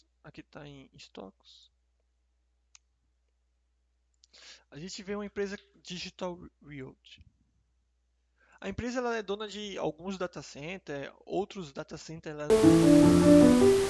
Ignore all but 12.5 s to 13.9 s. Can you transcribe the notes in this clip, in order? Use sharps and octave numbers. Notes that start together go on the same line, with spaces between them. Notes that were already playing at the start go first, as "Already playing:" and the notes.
Already playing: A3
E3
D4
F2
D4
B3
G4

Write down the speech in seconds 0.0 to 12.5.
Aqui está em estoques. A gente vê uma empresa Digital Realty. A empresa ela é dona de alguns data centers, outros data centers ela